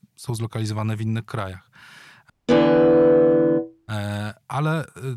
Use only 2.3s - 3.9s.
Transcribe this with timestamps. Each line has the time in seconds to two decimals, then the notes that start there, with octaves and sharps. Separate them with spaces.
2.49 D3 E3 B3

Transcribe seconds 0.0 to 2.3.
są zlokalizowane w innych krajach.